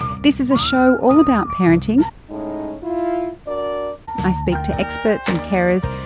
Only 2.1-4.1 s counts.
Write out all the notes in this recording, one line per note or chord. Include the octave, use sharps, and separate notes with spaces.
A2 G#3 C#4 D#4
E4 F4
D4 F#4 A#4 D5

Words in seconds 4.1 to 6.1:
I speak to experts and carers